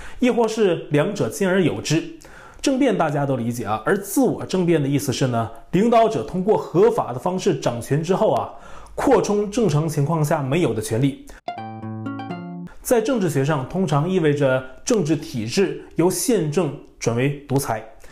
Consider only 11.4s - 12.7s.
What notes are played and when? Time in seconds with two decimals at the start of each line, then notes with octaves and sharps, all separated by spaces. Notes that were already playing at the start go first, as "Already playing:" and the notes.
11.48 F5
11.58 A2 G5
11.82 A2
12.06 C#4
12.19 G5
12.30 F3 F5